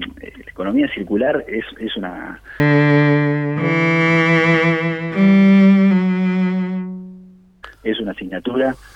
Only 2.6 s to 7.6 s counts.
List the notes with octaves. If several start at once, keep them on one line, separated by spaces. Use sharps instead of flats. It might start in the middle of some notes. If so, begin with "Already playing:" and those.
Already playing: D3
E3
G3
F#3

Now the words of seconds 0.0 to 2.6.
la economía circular es, es una